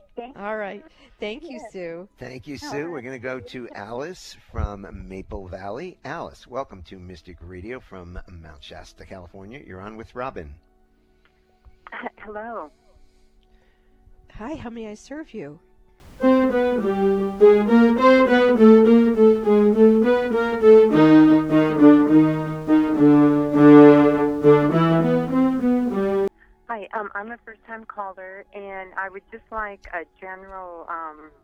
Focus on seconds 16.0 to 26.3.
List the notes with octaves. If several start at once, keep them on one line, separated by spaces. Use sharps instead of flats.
C4 C5
B3 B4
G3 G4
G#3 G#4
A#3 A#4
C4 C5
B3 B4
A3 A4
A#3 A#4
A3 A4
G#3 G#4
A3 A4
B3 B4
A#3 A#4
A3 A4
D#3 D#4
D#3 D#4
D3 D4
D#3 D#4
D#3 D#4
D3 D4
D3 D4
D3 D4
E3 E4
B3
C4
B3
G3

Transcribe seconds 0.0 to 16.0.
Thank All right. Thank you, Sue. Thank you, Sue. We're going to go to Alice from Maple Valley. Alice, welcome to Mystic Radio from Mount Shasta, California. You're on with Robin. Hello. Hi, how may I serve you?